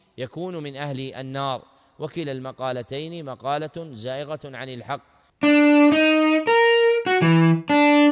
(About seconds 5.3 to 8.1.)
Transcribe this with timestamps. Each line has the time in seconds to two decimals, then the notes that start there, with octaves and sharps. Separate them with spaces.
5.43 D4
5.92 D#4
6.47 A#4
7.06 F#4
7.22 E3
7.70 D4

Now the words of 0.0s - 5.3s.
يكون من أهل النار. وكلا المقالتين مقالة زائغة عن الحق.